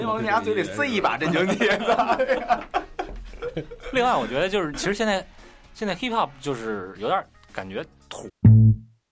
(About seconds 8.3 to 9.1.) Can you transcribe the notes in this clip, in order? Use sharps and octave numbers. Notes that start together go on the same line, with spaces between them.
G#1 A2 A3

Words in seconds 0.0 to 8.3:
往你丫嘴里塞一把，这就你。另外，我觉得就是其实现在 现在 hip hop 就是有点感觉土，